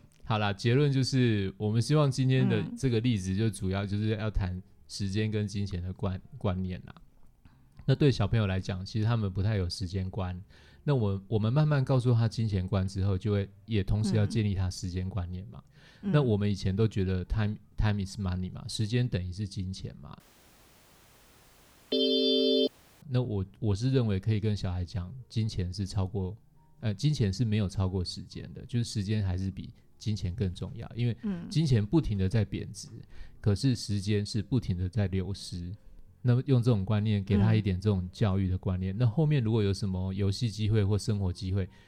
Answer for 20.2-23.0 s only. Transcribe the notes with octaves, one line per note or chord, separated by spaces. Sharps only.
C4 G4 A4 D5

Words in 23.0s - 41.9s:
那我我是认为可以跟小孩讲，金钱是超过呃，金钱是没有超过时间的，就是时间还是比金钱更重要，因为嗯金钱不停的在贬值，可是时间是不停的在流失。那么用这种观念给他一点这种教育的观念，那后面如果有什么游戏机会或生活机会，